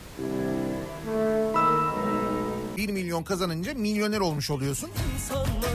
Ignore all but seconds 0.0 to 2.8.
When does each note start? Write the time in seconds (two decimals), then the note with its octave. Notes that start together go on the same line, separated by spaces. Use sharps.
0.17 C2 D#3 D4 E4
1.04 A3
1.54 D#3 A#3 B5 E6
1.90 B1 G#3 A3 D#4